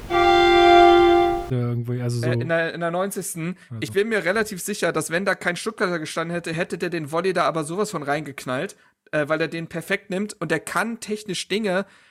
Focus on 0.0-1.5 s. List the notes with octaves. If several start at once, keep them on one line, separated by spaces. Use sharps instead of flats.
F4 G4 F5